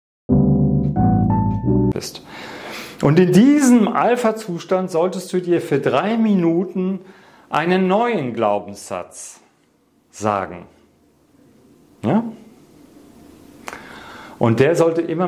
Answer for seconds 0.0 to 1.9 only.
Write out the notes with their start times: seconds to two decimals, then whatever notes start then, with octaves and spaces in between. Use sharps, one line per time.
0.29 D2 C#3 G3 B3
0.96 A1 G2 E3 B3 F#5
1.30 A5
1.63 B1 B2 G3 D4